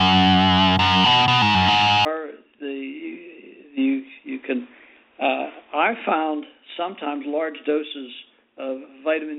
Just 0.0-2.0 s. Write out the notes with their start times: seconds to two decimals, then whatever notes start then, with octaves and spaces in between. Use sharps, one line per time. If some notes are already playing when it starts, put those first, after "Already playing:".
Already playing: F#2
0.79 F#2
1.04 B2
1.28 B2
1.42 G#2
1.55 F#2
1.68 G#2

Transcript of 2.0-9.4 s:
are the you you can. Uh, I found sometimes large doses of vitamin